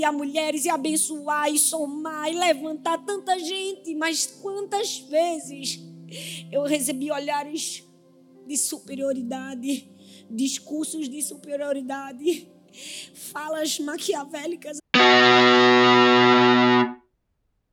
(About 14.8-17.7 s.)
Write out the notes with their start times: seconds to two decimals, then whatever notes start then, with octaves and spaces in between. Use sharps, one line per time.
14.95 B3 F#4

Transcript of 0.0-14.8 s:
a mulheres e abençoar e somar e levantar tanta gente, mas quantas vezes eu recebi olhares de superioridade, discursos de superioridade, falas maquiavélicas